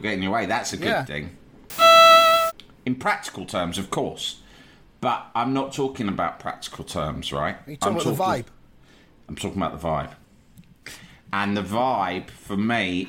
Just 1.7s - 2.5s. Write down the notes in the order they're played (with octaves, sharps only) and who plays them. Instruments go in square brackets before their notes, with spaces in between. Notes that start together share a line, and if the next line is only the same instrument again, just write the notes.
[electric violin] E5